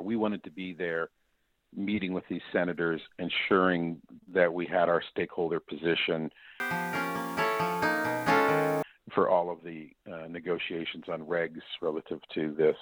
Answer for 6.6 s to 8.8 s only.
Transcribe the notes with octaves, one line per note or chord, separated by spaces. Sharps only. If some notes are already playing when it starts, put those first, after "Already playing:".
Already playing: B3 G4 C5
F3
A#3 C#4 F4 A#4
A#3
C#4 E4 A4 C#5
F3
A#3 D#4
B2
G#3 C#4 F4 A4
D#3